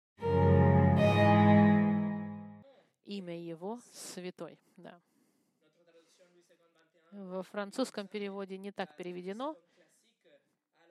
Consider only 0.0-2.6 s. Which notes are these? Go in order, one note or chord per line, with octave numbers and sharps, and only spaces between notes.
F#2 C#3 F3 G#3 A#4
G#2 E3 G#3 D#5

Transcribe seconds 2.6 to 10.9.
Имя его святой. Да. Во французском переводе не так переведено,